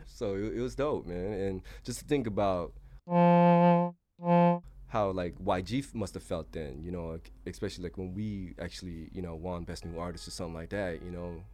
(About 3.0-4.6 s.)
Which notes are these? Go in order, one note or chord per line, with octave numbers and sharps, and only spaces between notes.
F3
F3